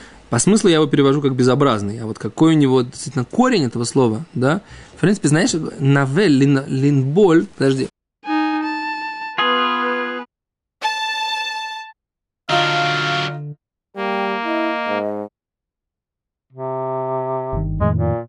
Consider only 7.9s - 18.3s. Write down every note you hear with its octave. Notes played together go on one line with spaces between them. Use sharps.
D#4 G#5
A5
B3 F4 G#4 B4
A5
D3 F#3 D4 D#4 F4 F5
G3 A#3 G5
E4 D#5
G#2
C3
G1 D#3
F2 A2 D#3 G#3
A#2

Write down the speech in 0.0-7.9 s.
По смыслу я его перевожу как безобразный, а вот какой у него действительно корень этого слова, да? В принципе, знаешь, новель, лин, линболь, подожди,